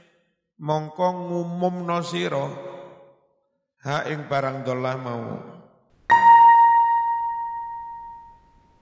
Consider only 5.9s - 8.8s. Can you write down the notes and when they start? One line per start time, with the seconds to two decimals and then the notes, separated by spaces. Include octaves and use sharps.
6.10 A#5 A#6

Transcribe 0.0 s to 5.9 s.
mongko ngumumno sira ha ing barang dollah mau